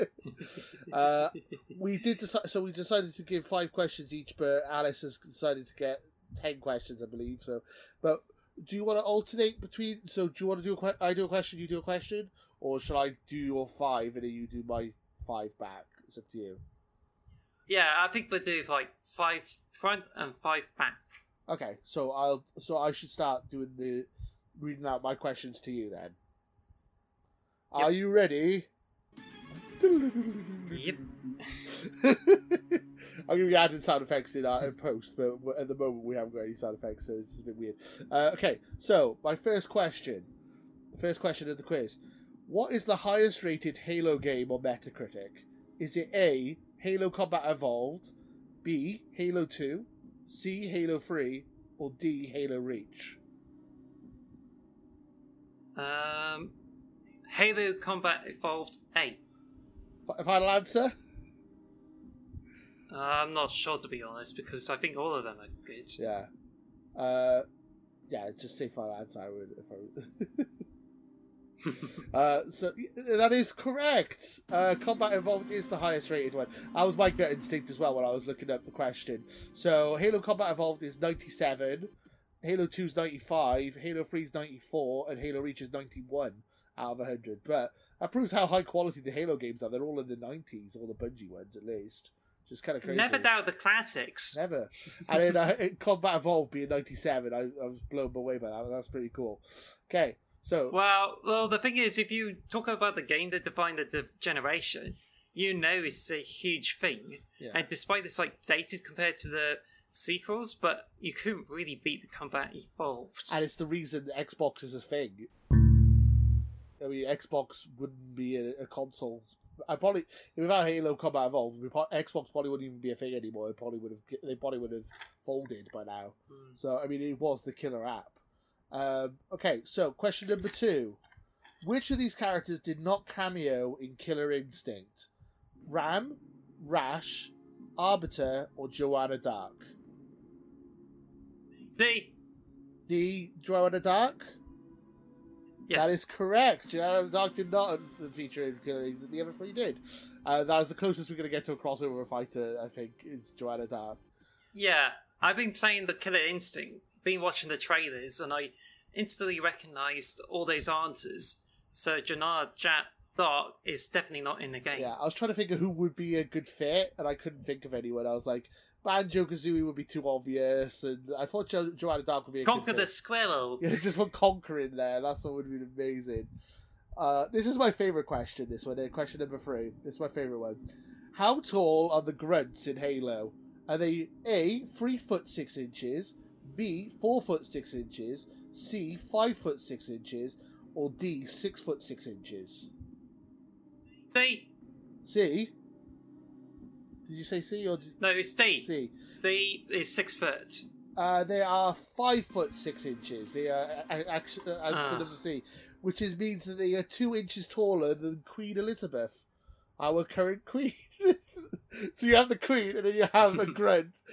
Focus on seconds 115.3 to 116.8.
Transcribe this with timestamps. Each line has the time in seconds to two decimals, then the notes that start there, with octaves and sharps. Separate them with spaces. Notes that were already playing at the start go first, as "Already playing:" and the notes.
115.51 C#2 A2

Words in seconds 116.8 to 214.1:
I mean, Xbox wouldn't be a, a console. I probably without Halo Combat Evolved, Xbox probably wouldn't even be a thing anymore. It probably would have. They probably would have folded by now. Hmm. So I mean, it was the killer app. Um, okay, so question number two: Which of these characters did not cameo in Killer Instinct? RAAM, Rash, Arbiter, or Joanna Dark? D. D. Joanna Dark. Yes. That is correct. Joanna Dark did not feature in Killer Instinct. The other three did. Uh, that was the closest we're going to get to a crossover fighter. I think is Joanna Dark. Yeah, I've been playing the Killer Instinct, been watching the trailers, and I instantly recognised all those answers. So Jannar Jat Dark is definitely not in the game. Yeah, I was trying to think of who would be a good fit, and I couldn't think of anyone. I was like, Banjo Kazooie would be too obvious, and I thought jo- Joanna Dark would be a Conker the squirrel. Yeah, just put Conker in there. That's what would be amazing. Uh, this is my favorite question. This one, uh, question number three. This is my favorite one. How tall are the grunts in Halo? Are they A three foot six inches, B four foot six inches, C five foot six inches, or D six foot six inches? D. C. Did you say C or did- No, it's D. C? D is six foot. Uh, they are five foot six inches. They are actually uh, Ah. of C, which is means that they are two inches taller than Queen Elizabeth, our current queen. so you have the queen, and then you have a grunt,